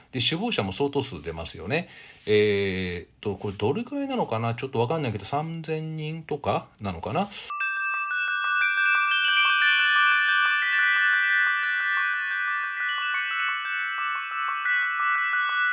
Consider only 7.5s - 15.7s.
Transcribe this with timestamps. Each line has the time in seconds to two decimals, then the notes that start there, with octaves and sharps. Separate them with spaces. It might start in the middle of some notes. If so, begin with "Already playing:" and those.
Already playing: D6
7.60 G6 E7
7.77 G6
7.94 D6
8.11 F#6
8.28 F#6
8.44 D6
8.61 G6 D7
8.77 G6
8.86 E7
8.95 D6
9.11 G6 G7
9.25 G6 F#7
9.37 D7
9.45 C#6 G6
9.61 F#6 A6
9.79 F#6
9.96 D6
10.12 G6
10.28 G6
10.46 D6
10.62 F#6 B6
10.73 A6
10.79 F#6 B6
10.96 D6
11.13 G6
11.30 G6
11.47 D6
11.63 F#6 A6
11.80 F#6
11.97 C#6
12.14 G6
12.31 G6
12.48 D6
12.63 F#6 G6
12.77 F#6 B6
12.89 F#7
12.98 C#6 E7
13.14 C#6 C#7
13.31 E6
13.40 E7
13.48 C#6
13.65 G6
13.82 G6
13.98 D6
14.15 C#6
14.31 E6
14.48 C#6
14.65 F#6 B6
14.83 F#6
15.00 D6
15.16 F#6
15.33 F#6
15.49 D6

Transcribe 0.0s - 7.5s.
で、死亡者も相当数出ますよね。えーっと、これどれくらいなのかな？ちょっとわかんないけど、3000人とかなのかな？